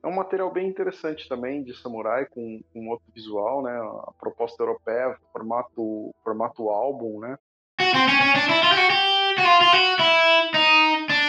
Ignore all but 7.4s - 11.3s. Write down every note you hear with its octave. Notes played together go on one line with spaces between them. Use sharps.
F#4
C4
C#4
C#4
D4
E4
F4
G4
F#4
G4
F#4
F4
F4
F#4
E4
D#4
D4